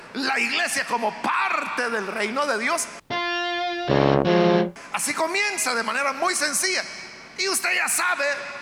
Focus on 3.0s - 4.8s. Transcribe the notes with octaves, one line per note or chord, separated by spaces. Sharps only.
F4
C#2 C#3 D4
F3 F#3 G#3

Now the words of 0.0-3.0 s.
la iglesia como parte del reino de Dios,